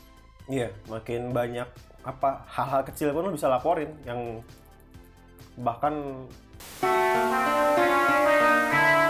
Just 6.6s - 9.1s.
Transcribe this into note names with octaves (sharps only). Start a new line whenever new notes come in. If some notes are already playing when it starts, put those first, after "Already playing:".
A3 F#4
A#3
C4
D4
C#4 F4
D4
D#4
A#3
D3 E4